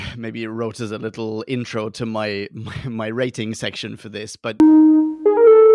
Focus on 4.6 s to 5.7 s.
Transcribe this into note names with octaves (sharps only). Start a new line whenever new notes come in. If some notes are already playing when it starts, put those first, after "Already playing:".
Already playing: D#4
G#4
A#4
A4